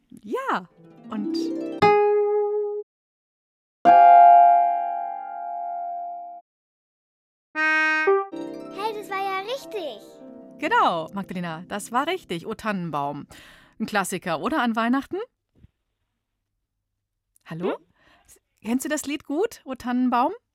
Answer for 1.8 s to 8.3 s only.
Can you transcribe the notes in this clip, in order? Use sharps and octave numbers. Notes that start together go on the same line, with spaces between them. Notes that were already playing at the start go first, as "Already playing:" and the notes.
G#4
F5 G5 G#5
D#4
G4